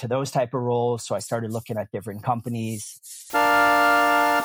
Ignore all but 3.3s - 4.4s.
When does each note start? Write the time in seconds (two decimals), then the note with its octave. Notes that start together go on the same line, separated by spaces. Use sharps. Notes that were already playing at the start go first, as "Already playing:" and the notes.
3.34 D4 A#4 F5 A5 F6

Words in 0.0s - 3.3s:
to those type of roles. So I started looking at different companies